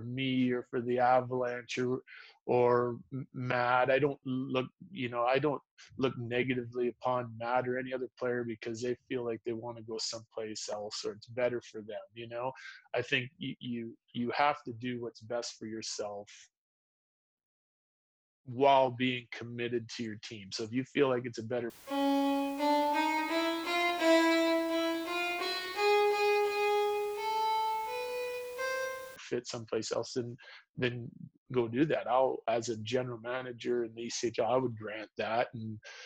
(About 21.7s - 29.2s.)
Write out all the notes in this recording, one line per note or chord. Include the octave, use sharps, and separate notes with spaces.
C#4
D4
D#4
E4
F4
E4
E4
F4
F#4
G#4
G#4
G#4
A4
B4
C5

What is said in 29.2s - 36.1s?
fit someplace else, then then go do that. I'll as a general manager in the ECHL, I would grant that. And